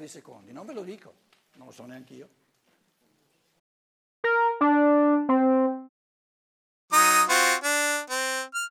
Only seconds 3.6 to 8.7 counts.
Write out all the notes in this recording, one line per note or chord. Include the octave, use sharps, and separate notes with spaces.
A#4
D4
C4
F#3 D#4 D#6
C4 F4 F#4
D4
C4
F6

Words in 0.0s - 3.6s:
di secondi. Non ve lo dico, non lo so neanche io.